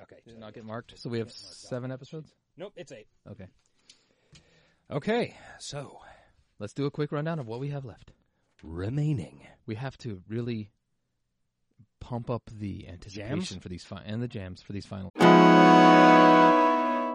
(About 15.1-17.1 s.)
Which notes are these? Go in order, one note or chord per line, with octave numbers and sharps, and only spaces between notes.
F3 G#3 B3 D#4 E4 C#5 F#5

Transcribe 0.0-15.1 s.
Okay, did so not get marked. So we have seven episodes. Nope, it's eight. Okay. Okay, so let's do a quick rundown of what we have left remaining. We have to really pump up the anticipation jams? for these fi- and the jams for these final.